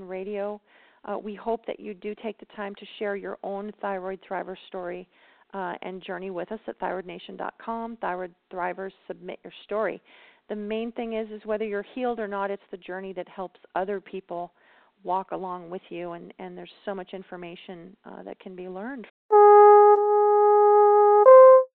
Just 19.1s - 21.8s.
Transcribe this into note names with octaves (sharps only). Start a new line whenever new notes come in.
G#4
G#4
C5